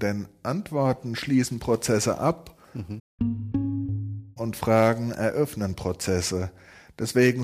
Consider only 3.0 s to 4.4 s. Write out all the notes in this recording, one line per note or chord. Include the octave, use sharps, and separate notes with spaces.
G#2 A#3
G#2 C#4
G#2